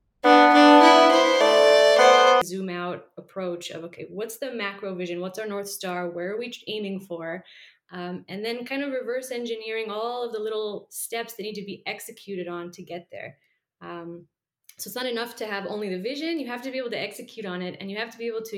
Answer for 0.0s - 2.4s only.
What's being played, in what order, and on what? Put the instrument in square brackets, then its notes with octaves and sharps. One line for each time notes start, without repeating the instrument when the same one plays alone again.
[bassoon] B3 [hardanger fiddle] D4
[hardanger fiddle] D4
E4
C5
[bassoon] A3 [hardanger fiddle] D5
[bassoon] B3 [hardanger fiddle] C5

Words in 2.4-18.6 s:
zoom out approach of, okay, what's the macro vision? What's our North Star? Where are we aiming for? Um, and then kind of reverse engineering all of the little steps that need to be executed on to get there. Um, so it's not enough to have only the vision. You have to be able to execute on it and you have to be able to